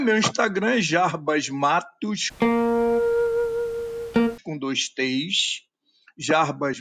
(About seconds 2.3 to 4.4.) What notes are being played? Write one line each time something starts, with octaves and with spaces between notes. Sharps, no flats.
A#3 A#4
A#3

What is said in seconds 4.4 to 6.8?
com dois T's, Jarbas